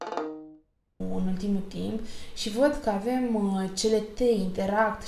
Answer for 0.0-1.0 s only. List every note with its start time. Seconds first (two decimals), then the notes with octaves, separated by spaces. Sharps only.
0.01 F3
0.07 A3
0.12 F3
0.17 D#3